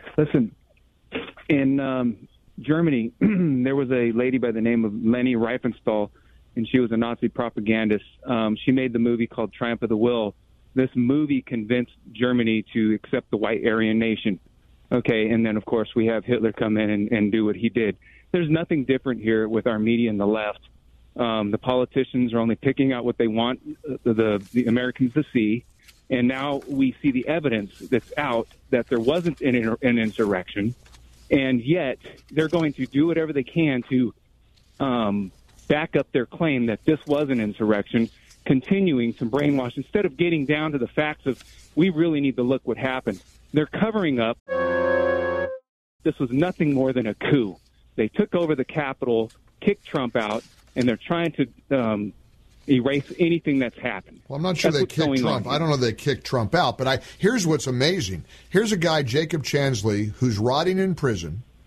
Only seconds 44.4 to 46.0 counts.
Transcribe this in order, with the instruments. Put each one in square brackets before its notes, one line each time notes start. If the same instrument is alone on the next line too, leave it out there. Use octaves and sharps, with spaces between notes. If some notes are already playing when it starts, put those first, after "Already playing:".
[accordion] F2 F#3 C#5 [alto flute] C5